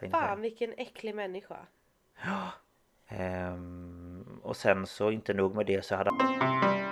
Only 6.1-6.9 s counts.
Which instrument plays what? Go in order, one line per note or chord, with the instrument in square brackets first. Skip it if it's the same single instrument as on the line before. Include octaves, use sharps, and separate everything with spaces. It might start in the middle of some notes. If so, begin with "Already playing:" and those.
Already playing: [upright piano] C6
[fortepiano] C4
C3
G3